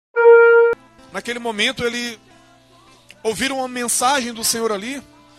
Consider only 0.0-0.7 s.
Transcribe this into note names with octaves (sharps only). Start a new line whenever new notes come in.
A#4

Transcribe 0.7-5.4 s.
naquele momento, ele ouviram uma mensagem do Senhor ali.